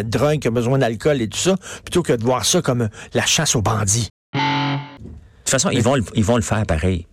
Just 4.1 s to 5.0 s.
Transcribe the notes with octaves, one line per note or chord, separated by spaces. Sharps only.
C#3 C#4 A5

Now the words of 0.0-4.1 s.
drogue, qui ont besoin d'alcool et tout ça, plutôt que de voir ça comme la chasse aux bandits.